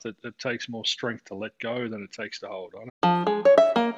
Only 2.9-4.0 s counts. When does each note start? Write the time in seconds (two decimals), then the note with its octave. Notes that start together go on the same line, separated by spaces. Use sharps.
3.03 F3
3.27 G#3
3.45 C#5
3.58 E5
3.76 A#3